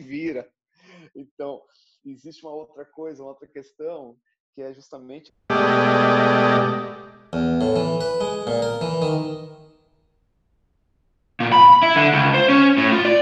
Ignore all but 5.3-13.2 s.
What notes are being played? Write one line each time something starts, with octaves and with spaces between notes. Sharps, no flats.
B2 G#3 A3 G4 D5 D#5
E2
A2
E3
B4
G#3
A#2
A#4
E3
D#3
A#2
B5
E4
D3
C#2
C5
C#4
A2
F4
D5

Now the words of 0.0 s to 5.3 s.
vira. Então, existe uma outra coisa, uma outra questão, que é justamente